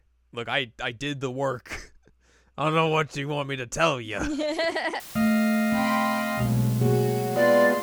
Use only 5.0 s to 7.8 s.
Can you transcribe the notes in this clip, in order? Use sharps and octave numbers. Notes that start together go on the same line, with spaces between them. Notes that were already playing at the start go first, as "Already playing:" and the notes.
A3 D#5 F5
C4 G5 B5 C6
B1 G#3
F#3 A#3 F#4 G#4
G#3 B3 F4 D5 C6